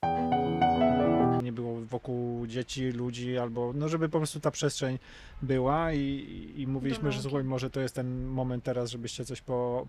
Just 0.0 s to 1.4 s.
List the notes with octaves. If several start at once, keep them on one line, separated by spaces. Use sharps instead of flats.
E2 G5
B3
C#3 F#5
E3
E2 F#5
B3 E5
C#3
D5
E3
B2 G4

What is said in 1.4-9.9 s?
nie było wokół dzieci, ludzi, albo no żeby po prostu ta przestrzeń była i, i mówiliśmy, że słuchaj, może to jest ten moment teraz, żebyście coś po,